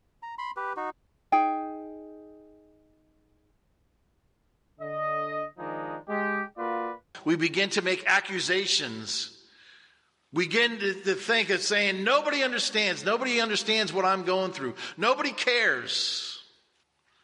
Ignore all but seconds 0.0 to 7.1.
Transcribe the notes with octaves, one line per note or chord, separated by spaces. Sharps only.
A#5
B5 C6
G4 B4
D#4 F#4
D#4 G#4 G5
D3 D#5
D#3 F3 G#3 D4 D#4
G#3 G4
A#3 F4 F#4 B4 D5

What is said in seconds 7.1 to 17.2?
We begin to make accusations. We begin to, to think of saying, nobody understands. Nobody understands what I'm going through. Nobody cares.